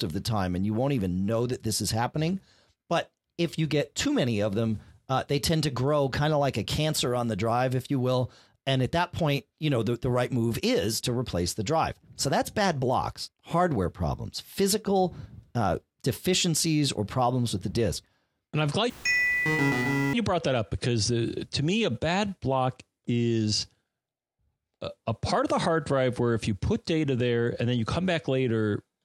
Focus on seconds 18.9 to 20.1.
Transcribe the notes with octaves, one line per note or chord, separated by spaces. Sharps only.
B6 D#7
D#3
C#3
B2
C#3